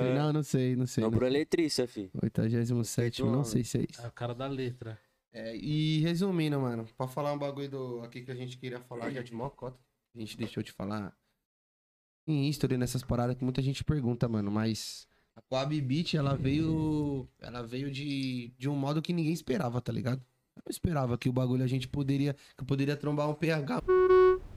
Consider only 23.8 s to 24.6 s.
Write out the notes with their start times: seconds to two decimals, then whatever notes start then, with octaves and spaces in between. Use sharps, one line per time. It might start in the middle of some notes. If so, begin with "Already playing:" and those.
23.89 F#4
24.09 F#4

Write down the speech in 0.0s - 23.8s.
sei, não, não sei, não sei. Nombrou eletriça, fi. 87, não sei se é isso. É o cara da letra. É, e resumindo, mano, pra falar um bagulho do, aqui que a gente queria falar já de mocota, a gente deixou de falar em history nessas paradas que muita gente pergunta, mano, mas a Coab Beat, ela veio, ela veio de, de um modo que ninguém esperava, tá ligado? Eu não esperava que o bagulho a gente poderia, que eu poderia trombar um PH